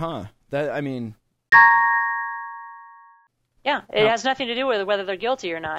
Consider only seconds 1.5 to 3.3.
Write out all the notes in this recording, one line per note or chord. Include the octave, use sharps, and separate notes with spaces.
A#5 C#6 G#6 A#6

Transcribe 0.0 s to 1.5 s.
huh? That I mean,